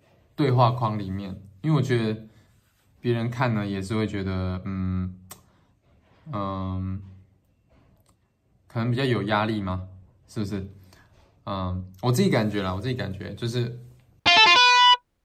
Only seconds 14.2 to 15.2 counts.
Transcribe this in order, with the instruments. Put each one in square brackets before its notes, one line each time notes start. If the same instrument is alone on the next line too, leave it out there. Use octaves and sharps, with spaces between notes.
[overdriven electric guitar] F4
A4
F4
B4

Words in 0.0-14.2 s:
对话框里面，因为我觉得别人看呢也是会觉得，嗯嗯，可能比较有压力嘛，是不是？嗯，我自己感觉啦，我自己感觉就是